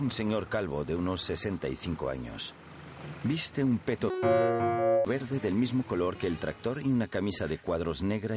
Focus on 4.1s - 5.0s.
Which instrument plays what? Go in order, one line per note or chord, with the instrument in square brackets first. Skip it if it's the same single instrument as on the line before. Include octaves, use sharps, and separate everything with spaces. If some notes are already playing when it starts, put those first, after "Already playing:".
Already playing: [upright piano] F#4
[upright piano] A#2 [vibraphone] C#5
[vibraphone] A#4
[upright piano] A#2 [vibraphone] A#4
[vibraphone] C#5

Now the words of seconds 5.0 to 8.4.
verde del mismo color que el tractor y una camisa de cuadros negra